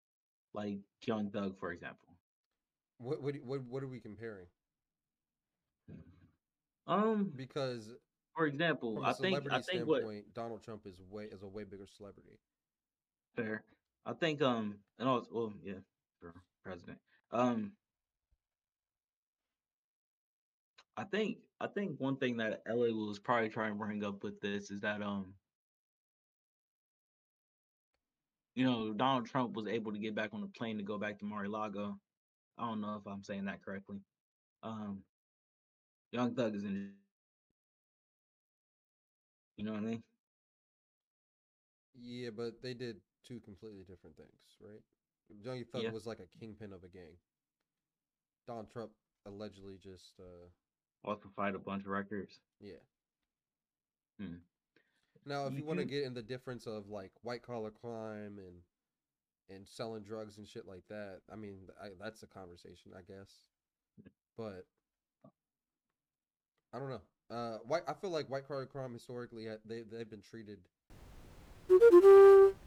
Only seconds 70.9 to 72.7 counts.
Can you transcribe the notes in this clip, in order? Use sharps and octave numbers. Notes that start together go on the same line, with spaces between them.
F#4
A#4
F4
G4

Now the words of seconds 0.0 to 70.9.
like Young Thug, for example? What what what what are we comparing? Um, Because for example, I think I think what Donald Trump is way is a way bigger celebrity. Fair. I think um and also well yeah for president. Um I think I think one thing that LA was probably trying to bring up with this is that um you know Donald Trump was able to get back on the plane to go back to Mar-a-Lago. I don't know if I'm saying that correctly. Um Young Thug is in you know what I mean? Yeah, but they did two completely different things, right? Young Thug Yeah. was like a kingpin of a gang. Donald Trump allegedly just uh Also fight a bunch of records. yeah. Hmm. Now, if You you want to get in the difference of like white collar crime and and selling drugs and shit like that, I mean, I, that's a conversation, I guess. But I don't know. Uh, white. I feel like white collar crime historically they they've been treated